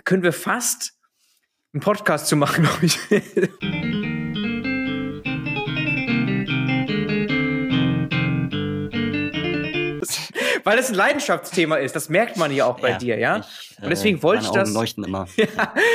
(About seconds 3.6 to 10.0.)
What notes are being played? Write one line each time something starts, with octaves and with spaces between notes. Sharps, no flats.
F2 D#3 G3
D4
A#3
G#3
F2 D#3 A#3
G#3
G2 D3 A#3
C4
G2 D3
D2 C3 D#3 C4
D4
G#4
D2 C3 D#3
D#4
D4
C4
C2 C3 D#3 A#3
G3
C2 C3 D#3
C4
D#2 D3 G#3
G#3
D#2 D3 C4
F2 C3 D#3
F2 C3 D#3 C4
G2 D3
G2 D3 A#3
D4
F2 D3 D#4
F4
D4
D#4
D3 F4